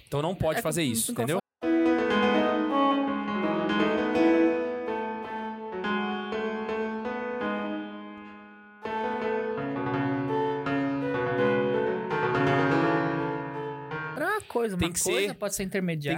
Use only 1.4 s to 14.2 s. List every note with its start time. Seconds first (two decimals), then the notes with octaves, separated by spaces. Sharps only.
1.63 B3 E4
1.86 B3
1.98 A3
2.10 G#3
2.23 B3
2.34 A3 D#4
2.71 C#4
3.07 G#3
3.28 G#3
3.35 F#3
3.43 E3 D#4
3.59 F#3
3.69 G#3
3.79 A3 D#4
3.98 B3
4.15 B3 E4
4.87 A3 A4
5.24 A3 A4
5.72 F#3
5.84 G#3
5.96 F#4
6.32 A3
6.69 A3
7.05 B3
7.41 G#3 D#4
8.85 A3 A4
9.04 B3
9.21 A3
9.57 C#3
9.76 B2
9.86 B2
9.94 C#3
10.29 A4
10.66 C#3
11.02 B4
11.14 B2
11.26 C#3
11.38 G#3 B4
11.74 A3 A4
11.87 F#3
12.10 D#3 A4
12.23 B2
12.35 C#3
12.47 C#3 G#4
12.58 D#3
12.71 E3
12.82 C#3 A4
13.19 A4
13.55 A4
13.91 D#3